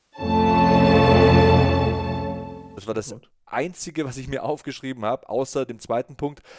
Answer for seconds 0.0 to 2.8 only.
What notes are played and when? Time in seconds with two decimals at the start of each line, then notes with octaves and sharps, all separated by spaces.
0.18 C2 F2 A3 C#4 A5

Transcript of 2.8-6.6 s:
Das war das Einzige, was ich mir aufgeschrieben habe, außer dem zweiten Punkt.